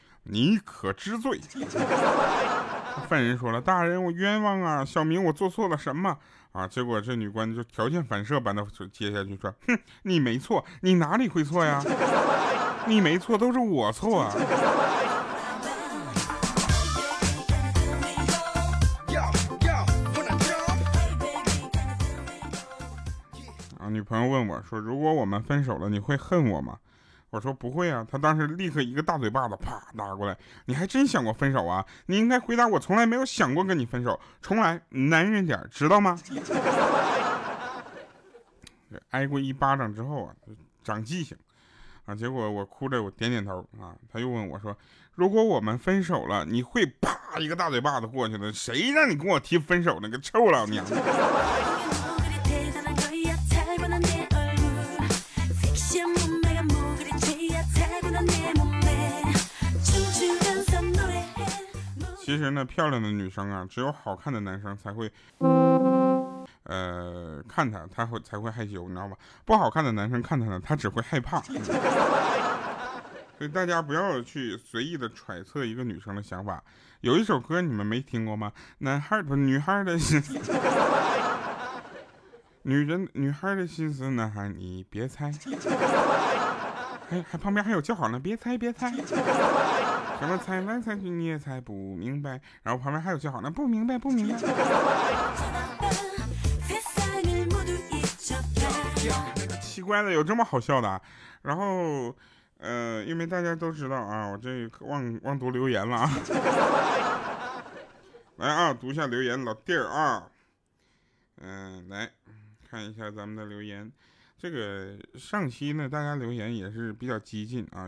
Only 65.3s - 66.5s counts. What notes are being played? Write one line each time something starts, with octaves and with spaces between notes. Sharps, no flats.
E3 C4
F#3 C4